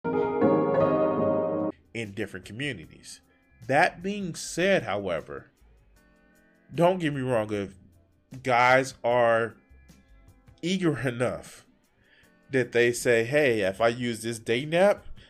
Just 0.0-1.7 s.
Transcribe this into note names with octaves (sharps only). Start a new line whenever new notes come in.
G#1 A#4
G#4
A#4
G#2 D#3 G3 C#5
C#5
G#1 D#5
G#2 D#3 G3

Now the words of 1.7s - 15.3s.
in different communities. That being said, however, don't get me wrong, if guys are eager enough that they say, hey, if I use this dating app,